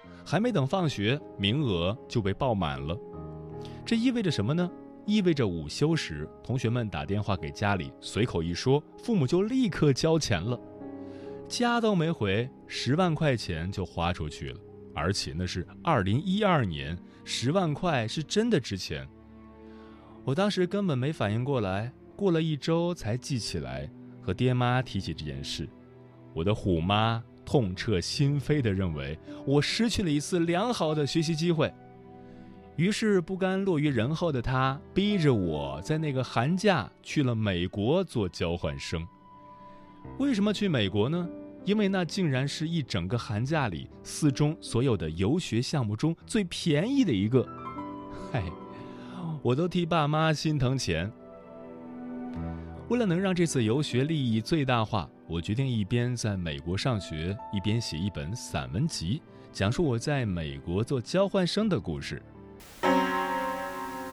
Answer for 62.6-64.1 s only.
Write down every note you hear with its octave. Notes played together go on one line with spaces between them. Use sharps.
F#3 C4 C#4